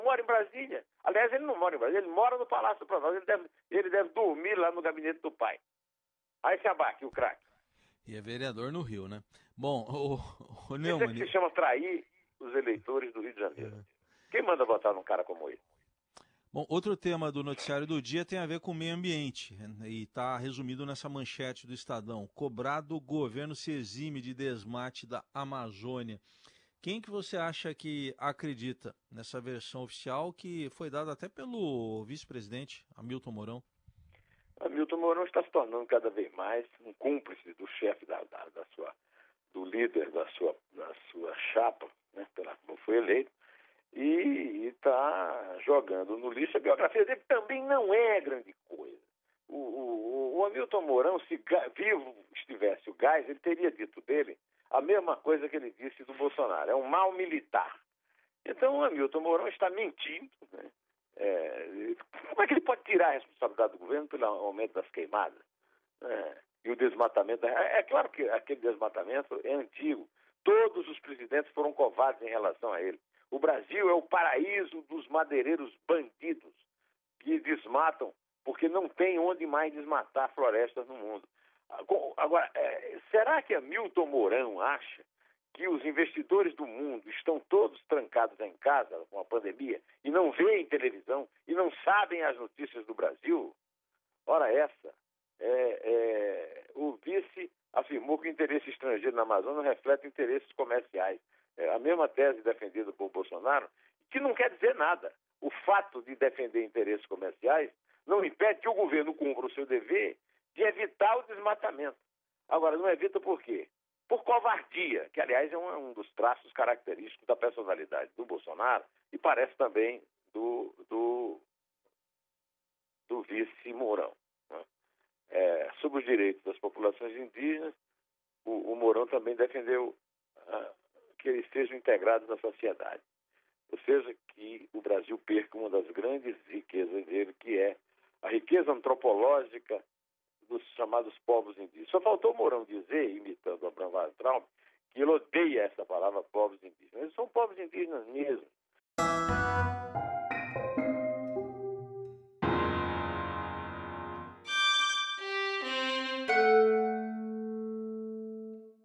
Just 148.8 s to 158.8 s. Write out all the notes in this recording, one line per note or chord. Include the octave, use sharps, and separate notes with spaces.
E3 E5
F#2 B3 B4
B2 F5 G5
A#6 D7 D#7
B2 C5
C4 D#5 C7
G4
F#1 E2 A#2 G#3 C6
D6 G6
G4
C4
A3 F#5